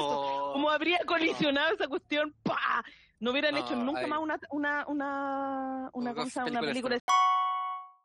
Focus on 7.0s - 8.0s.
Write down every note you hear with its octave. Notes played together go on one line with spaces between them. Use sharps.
F#5 B5 C#6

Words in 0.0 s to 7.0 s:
Oh, ¿Cómo habría colisionado esa cuestión? ¡Pah! No hubieran No, hecho nunca hay- más una una una una, cosa, una película de